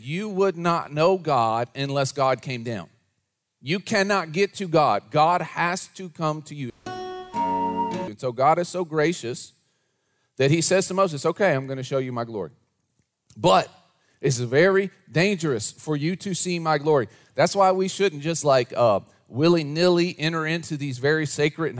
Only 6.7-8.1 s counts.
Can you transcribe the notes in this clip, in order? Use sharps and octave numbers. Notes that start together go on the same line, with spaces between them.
F#4
F#2 A3 A#5
F3 F#3